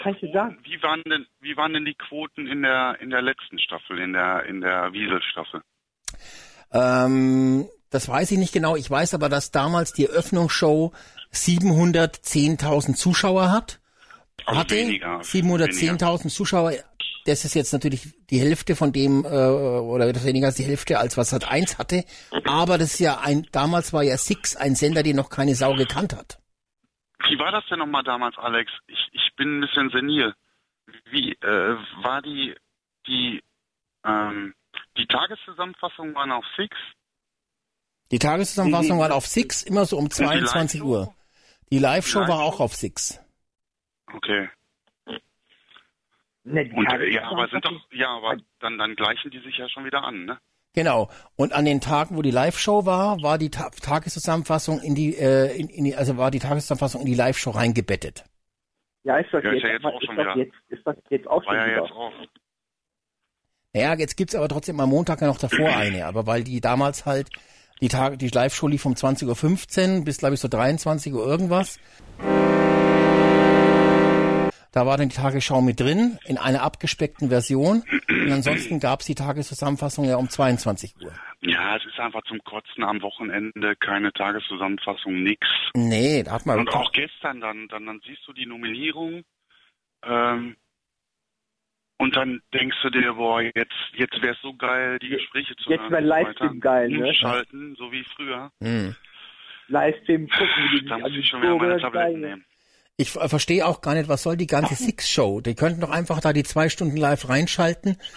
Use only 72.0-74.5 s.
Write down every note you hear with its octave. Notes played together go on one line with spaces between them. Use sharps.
E3 G3 C4 D#4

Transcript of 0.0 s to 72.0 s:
die wie waren denn wie waren denn die Quoten in der in der letzten Staffel, in der in der Wiesel-Staffel? ähm, das weiß ich nicht genau. Ich weiß aber, dass damals die Eröffnungsshow 710.000 Zuschauer hat. Also hatte weniger, 710.000 Zuschauer. Das ist jetzt natürlich die Hälfte von dem, äh, oder etwas weniger als die Hälfte, als was Sat 1 hatte. Aber das ist ja ein, damals war ja Six ein Sender, den noch keine Sau gekannt hat. Wie war das denn nochmal damals, Alex? Ich, ich bin ein bisschen senil. Wie äh, war die die ähm, die Tageszusammenfassung waren auf Six? Die Tageszusammenfassung war auf Six immer so um 22 Uhr. Die Live-Show war auch auf Six. Okay. Ne, Und äh, ja, aber sind doch ja, aber dann dann gleichen die sich ja schon wieder an, ne? Genau. Und an den Tagen, wo die Live-Show war, war die Ta Tageszusammenfassung in die, äh, in, in die, also war die Tageszusammenfassung in die Live-Show reingebettet. Ja, ist das Ja, ist jetzt, ja jetzt auch ist schon das wieder. jetzt, ist das jetzt auch War schon ja wieder? jetzt auch. Naja, jetzt gibt's aber trotzdem am Montag ja noch davor eine, aber weil die damals halt, die Tage, die Live-Show lief um 20.15 Uhr bis, glaube ich, so 23 Uhr irgendwas.